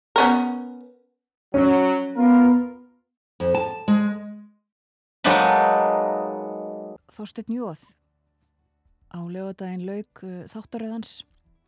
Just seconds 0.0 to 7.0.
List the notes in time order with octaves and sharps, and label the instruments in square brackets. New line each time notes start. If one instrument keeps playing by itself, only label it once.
[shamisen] B3 C#4 A#4
[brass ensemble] F#3 [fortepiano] C#4
[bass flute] B3 [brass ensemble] F4 A#4
[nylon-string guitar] F2
A5
G#3
[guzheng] F#3 G#3 A#3 D#4 A4 B4